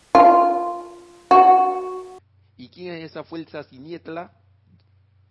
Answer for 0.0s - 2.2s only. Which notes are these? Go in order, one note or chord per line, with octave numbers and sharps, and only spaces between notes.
F4
F#4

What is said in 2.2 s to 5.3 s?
¿Y quién es esa fuerza siniestra?